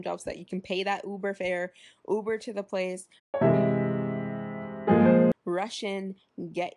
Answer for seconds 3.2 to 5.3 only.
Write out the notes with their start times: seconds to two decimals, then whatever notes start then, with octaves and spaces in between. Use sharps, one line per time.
3.34 C#5
3.41 C3 E3 G#3 E5
4.87 A#2 F3 G#3 G#4
5.05 C5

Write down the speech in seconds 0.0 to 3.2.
job, so that you can pay that Uber fare, Uber to the place,